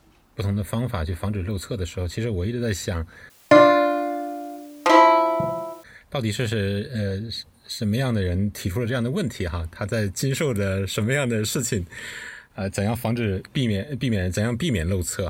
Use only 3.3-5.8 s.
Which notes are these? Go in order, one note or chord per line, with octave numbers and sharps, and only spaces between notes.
D4 F4
F3 E4